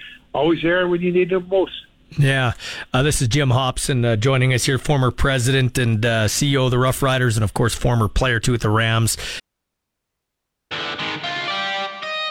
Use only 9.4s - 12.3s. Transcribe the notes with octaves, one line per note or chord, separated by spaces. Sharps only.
E2 D3
D#3 G#3
C#2 F4
G4 D5
D#5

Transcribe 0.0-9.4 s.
always there when you need them most. Yeah, uh, this is Jim Hopson uh, joining us here, former president and uh, CEO of the Rough Riders, and of course former player too with the Rams